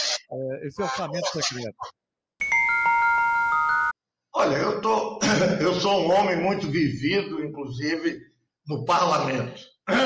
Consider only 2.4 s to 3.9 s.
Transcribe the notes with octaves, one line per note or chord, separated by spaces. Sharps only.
C#7
A#5 C7
F6
A#5
F6
A#5
F6
D#6
F#6